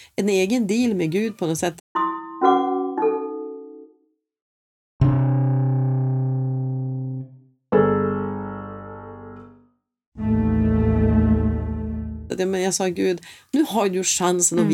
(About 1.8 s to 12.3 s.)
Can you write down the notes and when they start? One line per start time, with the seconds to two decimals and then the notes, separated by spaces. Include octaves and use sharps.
1.95 E4 C6 D#6
2.41 C#4 F#4 B4 F#5 D6
2.98 D#4 A4
5.01 C3 D4
7.72 G1 G#4 A4
10.19 A1 D#2 A3